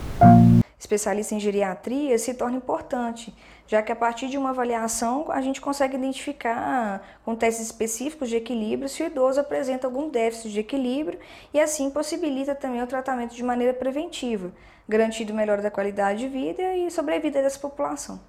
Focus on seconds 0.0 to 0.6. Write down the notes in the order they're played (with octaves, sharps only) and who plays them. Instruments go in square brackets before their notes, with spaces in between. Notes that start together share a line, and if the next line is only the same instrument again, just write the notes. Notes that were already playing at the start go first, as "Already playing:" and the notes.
[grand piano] A#2 F3 F5